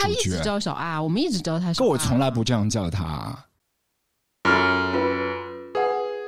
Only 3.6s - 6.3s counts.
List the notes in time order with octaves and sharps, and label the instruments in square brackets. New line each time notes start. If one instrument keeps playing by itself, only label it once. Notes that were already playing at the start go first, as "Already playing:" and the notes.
[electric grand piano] F#2 F6 [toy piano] F4 A4
[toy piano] C#4 F4 B4
[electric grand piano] G#4 [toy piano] B4 F#5